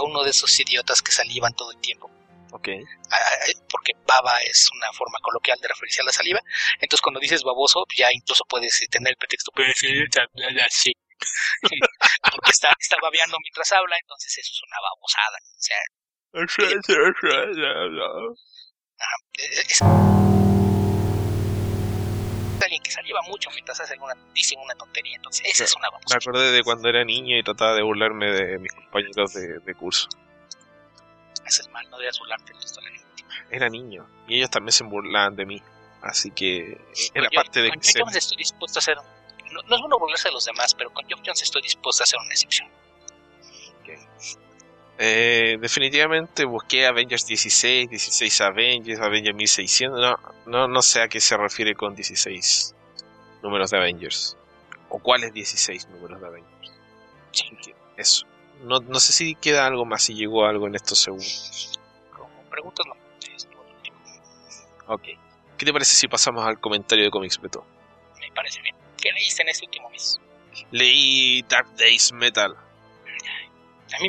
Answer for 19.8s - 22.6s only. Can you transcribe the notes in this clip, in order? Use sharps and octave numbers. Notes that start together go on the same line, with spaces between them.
D#1 G2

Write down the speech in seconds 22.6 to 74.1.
alguien que saliva mucho mientras hace alguna, dice una tontería, entonces esa es una babosada. Me acordé de cuando era niño y trataba de burlarme de mis compañeros de, de curso. Eso es mal, no debes burlarte de esto Era niño y ellos también se burlaban de mí. Así que era parte de con que. Jones estoy dispuesto a hacer. No, no, es bueno burlarse de los demás, pero con Geoff Jones estoy dispuesto a hacer una excepción. Eh, definitivamente busqué Avengers 16, 16 Avengers, Avengers 1600. No, no, no sé a qué se refiere con 16 números de Avengers. O cuáles 16 números de Avengers. Eso. No, no sé si queda algo más, si llegó algo en estos segundos. Ok. ¿Qué te parece si pasamos al comentario de Comics Beto? Me parece bien. ¿Qué leíste en este último mes? Leí Dark Days Metal. A mí